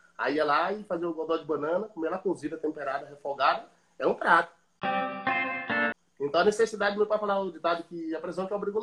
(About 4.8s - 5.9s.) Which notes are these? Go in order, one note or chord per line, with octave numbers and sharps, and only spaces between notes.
G3 C4 G4
C4 F4 C5
A#3 D4 A4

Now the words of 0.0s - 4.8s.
Aí ia lá e fazia o godó de banana, comer ela cozida, temperada, refogada. É um prato.